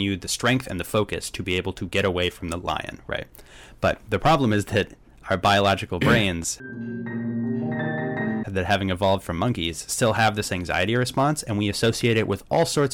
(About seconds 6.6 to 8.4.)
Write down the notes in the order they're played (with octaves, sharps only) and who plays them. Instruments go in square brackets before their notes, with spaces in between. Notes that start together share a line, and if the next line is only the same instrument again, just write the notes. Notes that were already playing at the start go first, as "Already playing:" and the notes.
Already playing: [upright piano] C3 G6
A#2
F#3
A#2 A#6
A#2
C3
D#3
A#6
D#3 A6
C3 A#6
A2 A#6